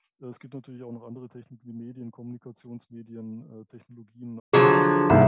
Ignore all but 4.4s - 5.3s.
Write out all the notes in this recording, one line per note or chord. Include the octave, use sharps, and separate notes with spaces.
D3 F3 F#3 G#4
C2 G#2 A#3 E5